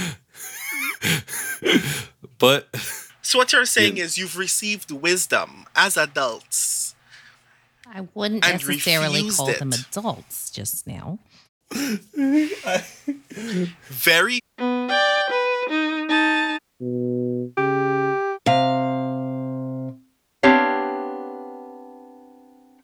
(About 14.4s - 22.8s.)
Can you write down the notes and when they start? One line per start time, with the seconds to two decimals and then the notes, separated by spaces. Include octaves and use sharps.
14.58 B3
14.89 D5 G5
15.30 B4
15.69 D#4
16.09 D#4 A5
16.81 B2
17.58 C#3 G4
18.46 C3 F5
20.43 B3 C4 D4 G4 C#5 F5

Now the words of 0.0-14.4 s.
but So what you're saying is you've received wisdom as adults. I wouldn't And necessarily refused call them adults just now. Very